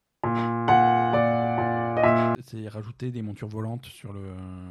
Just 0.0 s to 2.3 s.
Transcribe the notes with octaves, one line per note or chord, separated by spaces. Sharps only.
A#2
A#2 F#5
A#2 D5
A#2
D#5
A#2 E5